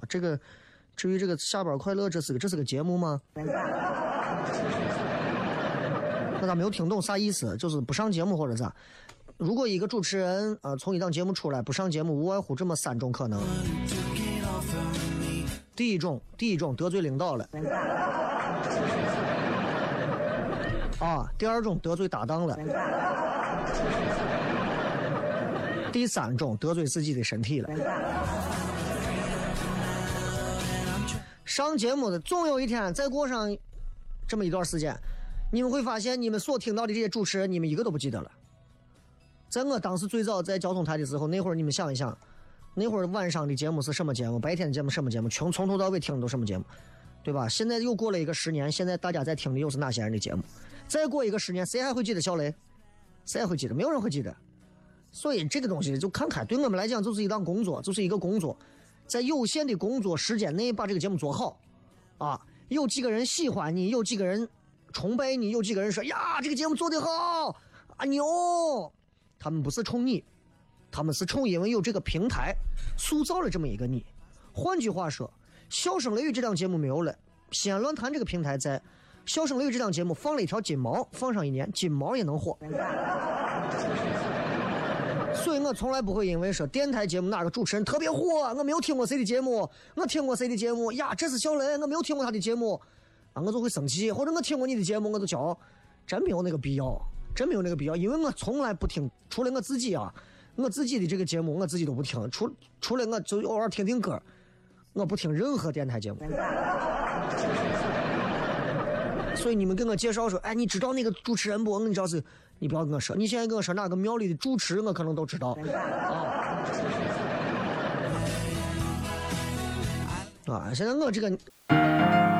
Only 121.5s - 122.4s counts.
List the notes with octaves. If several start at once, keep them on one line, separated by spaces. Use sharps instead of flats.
D#2 D#3 F5
D#5
G#1 G#2 F3 F5
F5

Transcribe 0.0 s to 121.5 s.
这个，至于这个下班快乐，这是个这是个节目吗？那他没有听懂啥意思，就是不上节目或者咋？如果一个主持人啊从一档节目出来不上节目，无外乎这么三种可能。第一种，第一种得罪领导了。啊，第二种得罪搭档了，第三种得罪自己的身体了。上节目的总有一天，再过上这么一段时间，你们会发现，你们所听到的这些主持人，你们一个都不记得了。在我当时最早在交通台的时候，那会儿你们想一想，那会儿晚上的节目是什么节目，白天的节目什么节目，从从头到尾听的都什么节目。对吧？现在又过了一个十年，现在大家在听的又是哪些人的节目？再过一个十年，谁还会记得小雷？谁还会记得？没有人会记得。所以这个东西就看开，对我们来讲就是一档工作，就是一个工作，在有限的工作时间内把这个节目做好。啊，有几个人喜欢你，有几个人崇拜你，有几个人说呀，这个节目做得好，啊牛！他们不是冲你，他们是冲因为有这个平台塑造了这么一个你。换句话说。笑声雷雨这档节目没有了，西安论坛这个平台在。笑声雷雨这档节目放了一条金毛，放上一年，金毛也能火。所以我从来不会因为说电台节目哪个主持人特别火，我没有听过谁的节目，我听过谁的节目呀？这是小雷，我没有听过他的节目，啊，我就会生气。或者我听过你的节目，我就骄傲，真没有那个必要，真没有那个必要，因为我从来不听，除了我自己啊，我自己的这个节目我自己都不听，除除了我就偶尔听听歌。我不听任何电台节目，所以你们给我介绍说，哎，你知道那个主持人不？我跟你知道是，你不要跟我说，你现在跟我说哪个庙里的主持，我可能都知道。啊，现在我这个